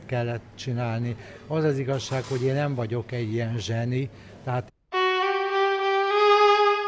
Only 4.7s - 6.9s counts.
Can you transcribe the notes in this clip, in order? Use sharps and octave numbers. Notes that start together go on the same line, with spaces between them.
F#4
G4
G4
G4
G#4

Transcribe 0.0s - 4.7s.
kellett csinálni. Az az igazság, hogy én nem vagyok egy ilyen zseni, tehát